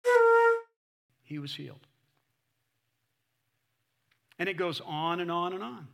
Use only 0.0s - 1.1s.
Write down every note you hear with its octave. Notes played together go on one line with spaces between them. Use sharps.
B4
A#4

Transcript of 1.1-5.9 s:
he was healed. And it goes on and on and on,